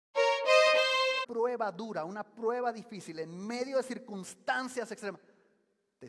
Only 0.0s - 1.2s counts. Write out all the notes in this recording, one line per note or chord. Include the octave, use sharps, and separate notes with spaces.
A#4 C#5
C5 D#5
C5